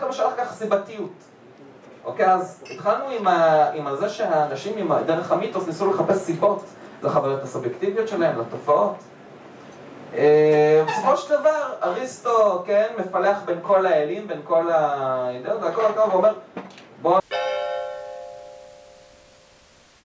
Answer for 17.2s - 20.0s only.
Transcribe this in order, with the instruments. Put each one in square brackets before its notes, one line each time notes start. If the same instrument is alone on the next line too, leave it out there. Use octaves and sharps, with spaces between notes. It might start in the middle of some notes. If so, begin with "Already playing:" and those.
[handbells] G#4 C5 D5 F5 G#5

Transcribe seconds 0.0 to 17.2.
למשל אחר כך סיבתיות. אוקיי, אז התחלנו עם, ה, עם זה שהאנשים עם, דרך המיתוס ניסו לחפש סיבות לחוויות הסובייקטיביות שלהם, לתופעות. בסופו של דבר, אריסטו, כן, מפלח בין כל האלים, בין כל האידאות, והכל הכל, ואומר, בואו